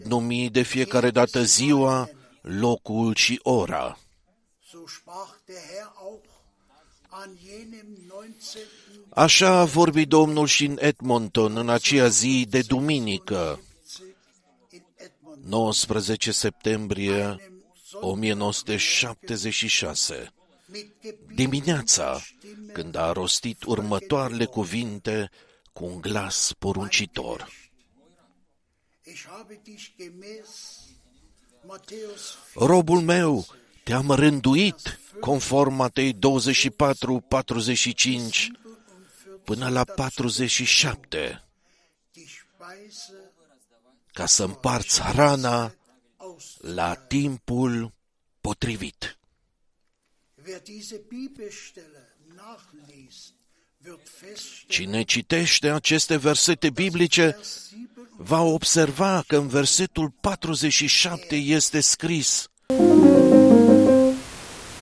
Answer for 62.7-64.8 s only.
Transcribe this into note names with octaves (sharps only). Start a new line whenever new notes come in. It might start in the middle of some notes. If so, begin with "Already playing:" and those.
Already playing: C4
G#2 F4
D#4
F#3
C#4
D#3 C4
G#2 C4
G#2 A#3
G#2 C4
C4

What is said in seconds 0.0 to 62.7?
numi de fiecare dată ziua, locul și ora. so sprach der Herr auch an jenem 19. Așa a vorbit Domnul și în Edmonton în aceea zi de duminică, in Edmond, 19 septembrie einem Sonntag 1976. Mit Gebiet Dimineața, când a rostit următoarele cuvinte cu un glas poruncitor. Ich habe dich gemäß Matthäus Robul meu, te-am rânduit conform Matei 24, 45 până la 47, die Speise ca să împarți hrana aus. la timpul potrivit. Cine citește aceste versete biblice Vers 7 va observa că în versetul 47 este scris,